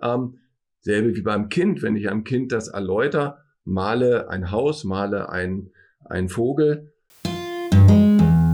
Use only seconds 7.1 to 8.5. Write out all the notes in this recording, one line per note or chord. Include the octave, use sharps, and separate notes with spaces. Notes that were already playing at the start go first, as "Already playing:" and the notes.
F4
G2
G#3
E2